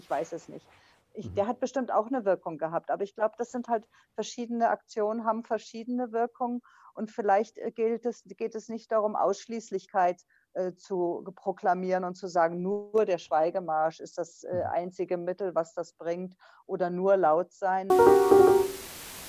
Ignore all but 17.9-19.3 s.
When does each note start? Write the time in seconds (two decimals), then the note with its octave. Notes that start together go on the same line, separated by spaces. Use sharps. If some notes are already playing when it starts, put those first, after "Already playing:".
Already playing: F#4
17.99 A#4
18.06 G4
18.31 G4
18.39 F#4
18.47 G4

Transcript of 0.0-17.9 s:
Ich weiß es nicht. Ich, mhm. der hat bestimmt auch eine Wirkung gehabt, aber ich glaube, das sind halt verschiedene Aktionen, haben verschiedene Wirkungen und vielleicht äh, gilt es, geht es nicht darum, Ausschließlichkeit äh, zu proklamieren und zu sagen, nur der Schweigemarsch ist das äh, mhm. einzige Mittel, was das bringt oder nur laut sein.